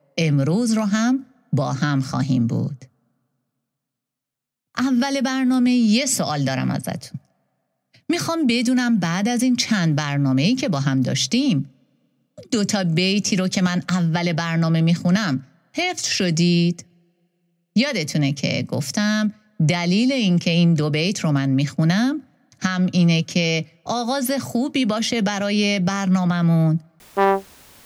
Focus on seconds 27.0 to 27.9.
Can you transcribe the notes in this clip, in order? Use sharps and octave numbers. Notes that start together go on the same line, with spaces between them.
G3